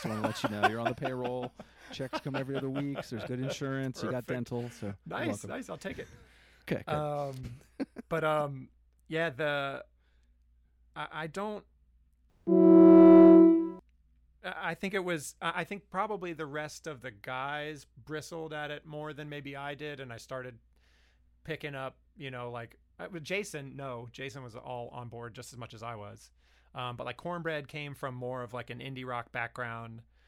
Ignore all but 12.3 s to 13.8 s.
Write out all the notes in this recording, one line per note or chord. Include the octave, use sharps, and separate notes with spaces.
F#3 E4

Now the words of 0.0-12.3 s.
want to let you know you're on the payroll. Checks come every other week. So there's good insurance. You got dental, so nice, nice, I'll take it. Okay, good. um but um yeah the I, I don't